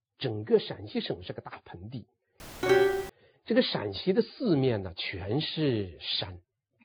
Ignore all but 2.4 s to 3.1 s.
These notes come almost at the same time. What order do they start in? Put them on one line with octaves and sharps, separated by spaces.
F#4 C#5 G4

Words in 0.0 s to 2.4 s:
整个陕西省是个大盆地。